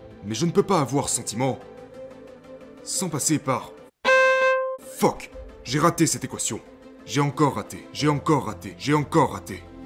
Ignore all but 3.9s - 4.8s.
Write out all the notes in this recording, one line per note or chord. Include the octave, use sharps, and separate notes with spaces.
C5